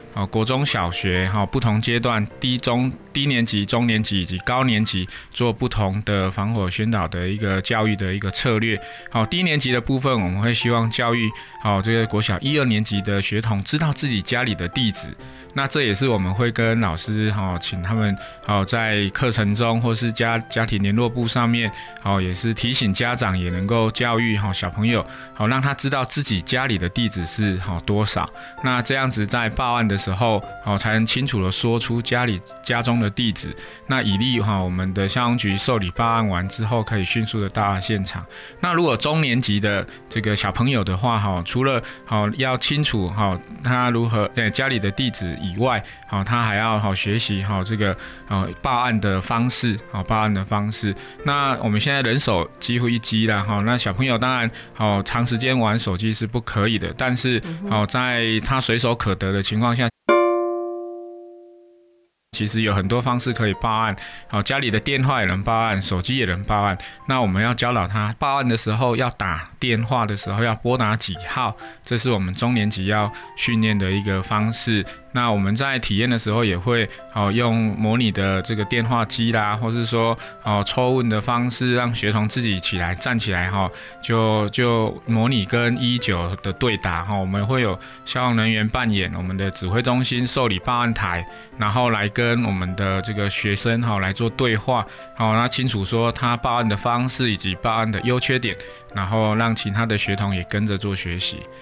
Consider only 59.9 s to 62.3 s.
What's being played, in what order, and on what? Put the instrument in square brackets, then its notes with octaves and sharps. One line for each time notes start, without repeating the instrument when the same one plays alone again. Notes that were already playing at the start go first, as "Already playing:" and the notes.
[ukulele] F4 D5